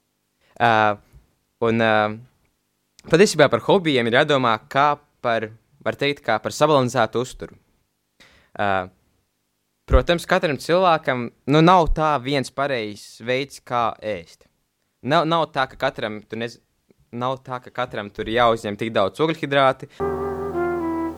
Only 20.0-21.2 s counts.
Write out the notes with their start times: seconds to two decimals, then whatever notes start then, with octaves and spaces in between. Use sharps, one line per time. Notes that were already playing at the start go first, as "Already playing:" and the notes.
Already playing: E1 E2 D3 G4
20.52 F4
20.80 E4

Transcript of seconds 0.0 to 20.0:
Uh, un uh, patiesībā par hobijiem ir jādomā kā par, var teikt, kā par sabalansētu uzturu. Uh, protams, katram cilvēkam nu, nav tā viens pareizs veids, kā ēst. Nav, nav tā, ka katram tur nez... Nav tā, ka katram tur jāuzņem tik daudz ogļhidrāti,